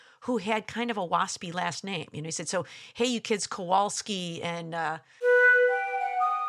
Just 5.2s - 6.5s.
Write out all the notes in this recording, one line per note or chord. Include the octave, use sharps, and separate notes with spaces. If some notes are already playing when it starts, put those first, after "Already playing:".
B4
G5
F#5
D#6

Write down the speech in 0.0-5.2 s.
who had kind of a waspy last name. You know, he said, so, hey, you kids, Kowalski and, uh,